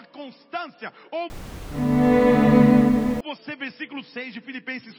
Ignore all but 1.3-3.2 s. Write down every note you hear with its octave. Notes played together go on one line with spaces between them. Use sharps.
D3 A3 B3